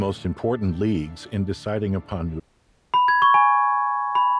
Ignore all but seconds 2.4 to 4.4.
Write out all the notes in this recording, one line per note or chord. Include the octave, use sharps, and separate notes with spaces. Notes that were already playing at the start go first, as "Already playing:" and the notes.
B5
G#6
C#6
G#5
B5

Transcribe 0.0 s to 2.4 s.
most important leagues in deciding upon new